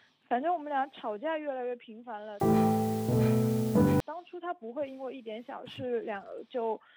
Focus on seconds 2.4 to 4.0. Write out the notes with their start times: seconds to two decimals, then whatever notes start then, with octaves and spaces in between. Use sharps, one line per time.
2.41 A2 E3 A3 G4
3.08 B2 A3
3.75 G2 D3 G3 B3